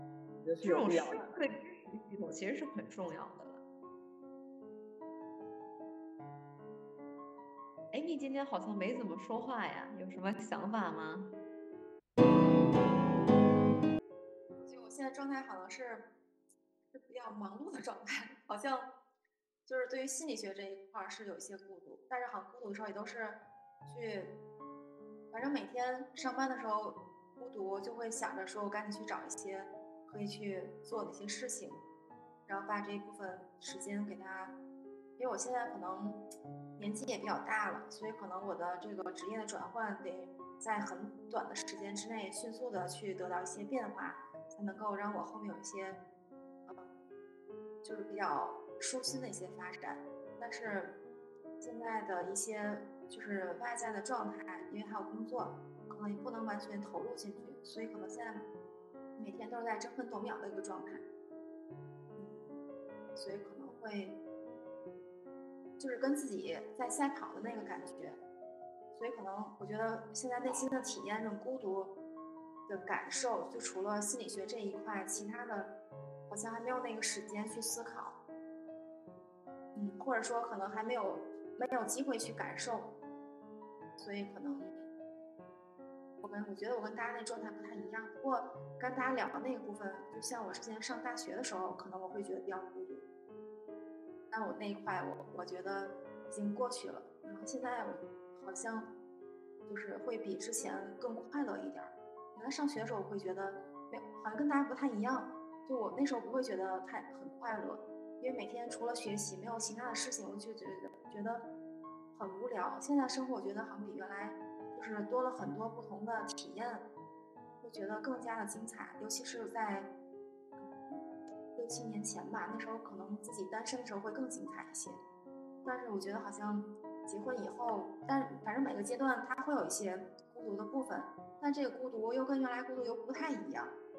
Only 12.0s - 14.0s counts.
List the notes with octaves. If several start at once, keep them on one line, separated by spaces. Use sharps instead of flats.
F2 C#3 E3 G3 B3 D#4
F2 C#3 E3 G3 B3
G#2 D#3 G#3 B3
D#4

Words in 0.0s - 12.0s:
这种社会支持系统其实是很重要的了。哎，你今天好像没怎么说话呀？有什么想法吗？